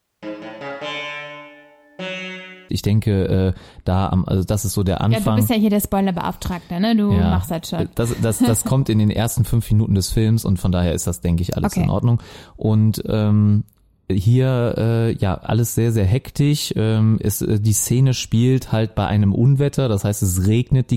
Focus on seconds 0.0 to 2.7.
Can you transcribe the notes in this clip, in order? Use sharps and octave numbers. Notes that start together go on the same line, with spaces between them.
G#2
A2
C#3
D3
F#3